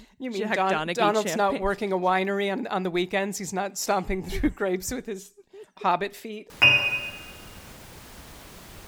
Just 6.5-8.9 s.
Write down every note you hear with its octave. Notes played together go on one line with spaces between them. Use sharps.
D#7 F7